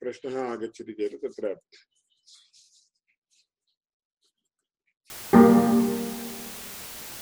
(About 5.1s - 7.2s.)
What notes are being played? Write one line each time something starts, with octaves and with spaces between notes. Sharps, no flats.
G3 A#3 G4